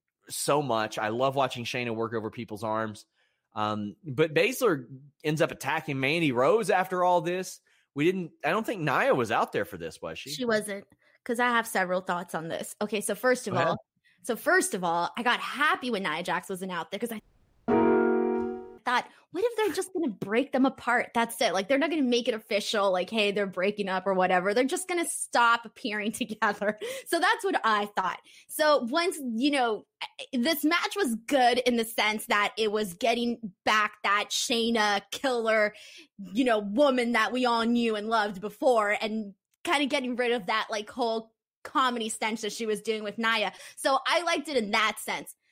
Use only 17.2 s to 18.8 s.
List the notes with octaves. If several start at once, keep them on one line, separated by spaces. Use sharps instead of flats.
A#3 E4 F#4 G#4 A#4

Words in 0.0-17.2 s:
so much. I love watching Shayna work over people's arms. Um, but Baszler ends up attacking Mandy Rose after all this. We didn't, I don't think Nia was out there for this, was she? She wasn't. Because I have several thoughts on this. Okay, so first of all, so first of all, I got happy when Nia Jax wasn't out there because I